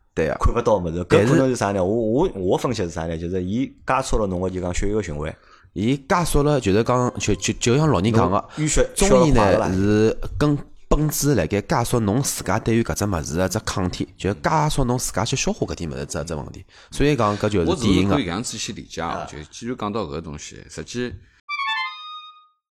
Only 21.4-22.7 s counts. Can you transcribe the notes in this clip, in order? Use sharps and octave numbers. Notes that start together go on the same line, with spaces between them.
D6
C#6
A5
C6
D#6